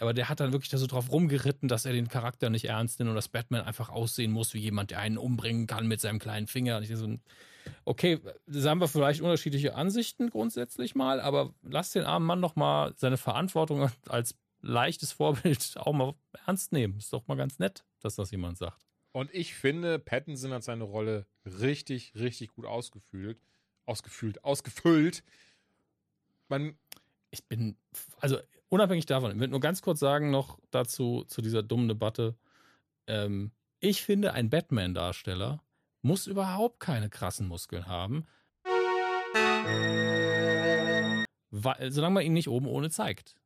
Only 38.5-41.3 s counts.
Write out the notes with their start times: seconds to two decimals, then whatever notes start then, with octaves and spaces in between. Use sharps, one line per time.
38.65 F#4 A#4
39.35 A3 F#4 D#6
39.65 A2 E3 A#6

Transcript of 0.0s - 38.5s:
Aber der hat dann wirklich da so drauf rumgeritten, dass er den Charakter nicht ernst nimmt und dass Batman einfach aussehen muss wie jemand, der einen umbringen kann mit seinem kleinen Finger. Und ich so, okay, da haben wir vielleicht unterschiedliche Ansichten grundsätzlich mal, aber lass den armen Mann doch mal seine Verantwortung als leichtes Vorbild auch mal ernst nehmen. Ist doch mal ganz nett, dass das jemand sagt. Und ich finde, Pattinson hat seine Rolle richtig, richtig gut ausgefüllt. Ausgefüllt, ausgefüllt. Man. Ich bin, also unabhängig davon, ich will nur ganz kurz sagen noch dazu, zu dieser dummen Debatte. Ähm, ich finde, ein Batman-Darsteller muss überhaupt keine krassen Muskeln haben,